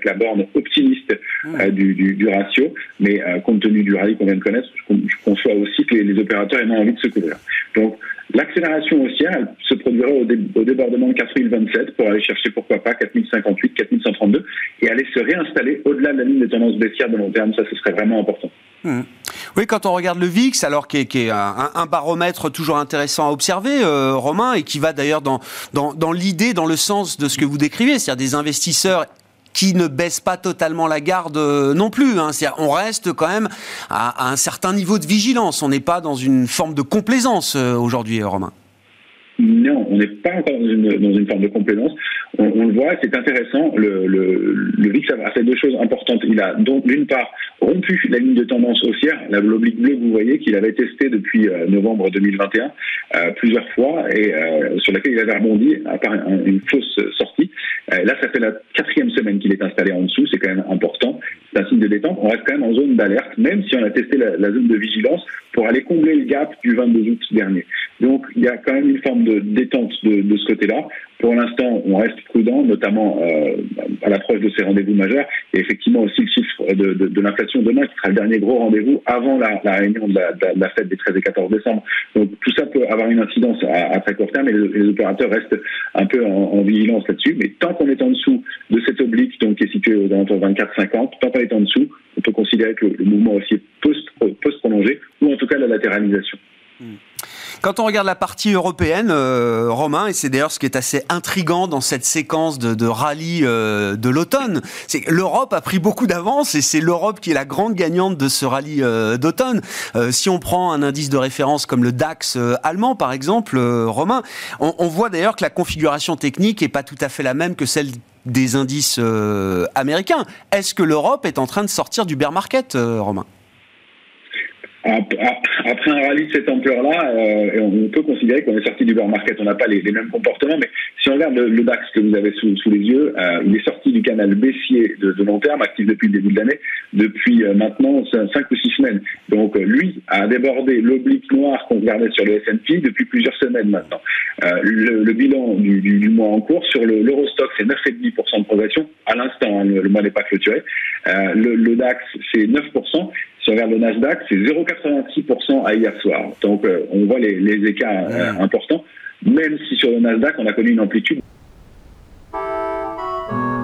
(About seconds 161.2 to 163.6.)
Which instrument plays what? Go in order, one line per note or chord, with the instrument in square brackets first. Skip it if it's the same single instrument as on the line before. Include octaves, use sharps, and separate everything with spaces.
[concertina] E4 G4 A4
F#4 E5 B5
[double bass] B2 G#3 [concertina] A#3 C#5